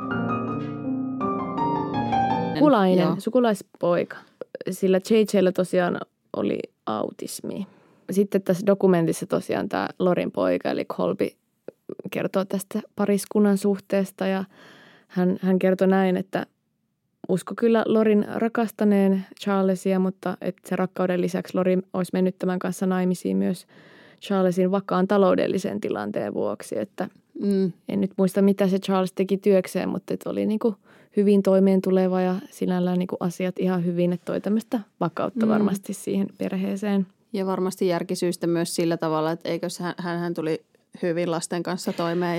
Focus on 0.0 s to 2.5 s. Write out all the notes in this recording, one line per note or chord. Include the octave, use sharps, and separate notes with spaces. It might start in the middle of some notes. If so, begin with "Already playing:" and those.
Already playing: A#2 G3 C4 D6 D#6
A#2 F6
D#6
D3 D#6
C4
G3 D6
C6
D3 A#5
A5
A#2 G#5
G5
B3 A5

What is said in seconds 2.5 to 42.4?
Sukulainen, joo. sukulaispoika. Sillä JJllä tosiaan oli autismi. Sitten tässä dokumentissa tosiaan tämä Lorin poika eli Colby kertoo tästä pariskunnan suhteesta ja hän, hän kertoi näin, että usko kyllä Lorin rakastaneen Charlesia, mutta että se rakkauden lisäksi Lori olisi mennyt tämän kanssa naimisiin myös Charlesin vakaan taloudellisen tilanteen vuoksi. Että mm. En nyt muista, mitä se Charles teki työkseen, mutta että oli niin kuin hyvin toimeen tuleva ja sinällään niin kuin asiat ihan hyvin, että toi tämmöistä vakautta mm. varmasti siihen perheeseen. Ja varmasti järkisyistä myös sillä tavalla, että eikös hän, hän tuli hyvin lasten kanssa toimeen.